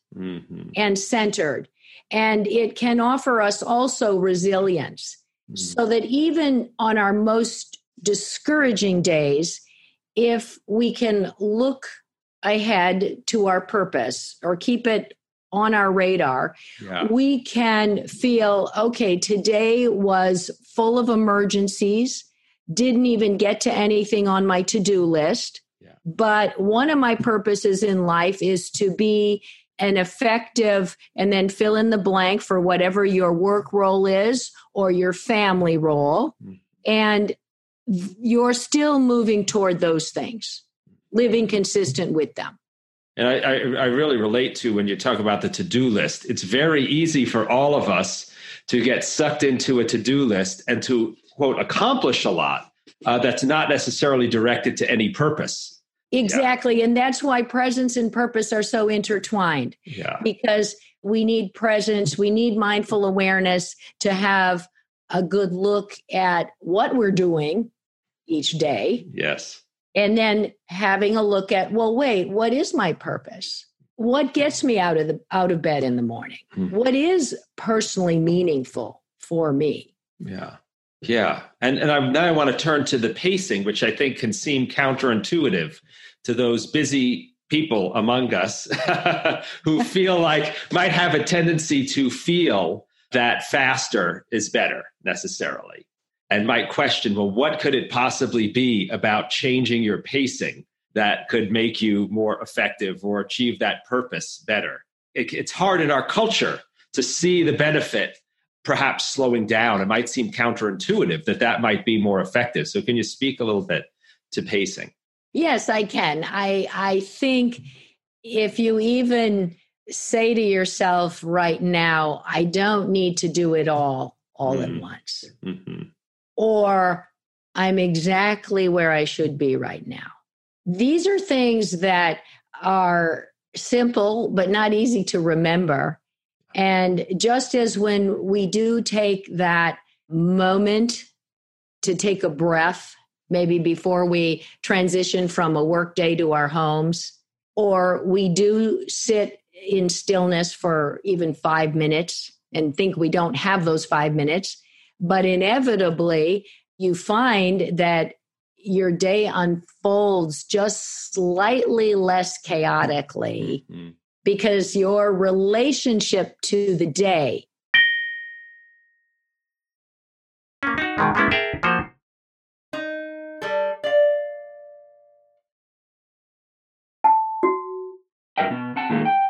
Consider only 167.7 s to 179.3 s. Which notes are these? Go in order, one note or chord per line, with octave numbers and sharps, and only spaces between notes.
A#6 D7 G7
A#3 C#4
D#4 F#4
B2 D#3 G#3
G#3 A#3 B3 C#4 E4
G#4 A#4 E5 G5 A5
F3 A#3 F4 F#4 C5
D#4
G3 A4
D5 F5
A5
F#4
G2 F#3 A#4 D#5 E5 G5
B2 B3
C4 F#5 A5
A#2 D#3 G#3 A3 F4
G5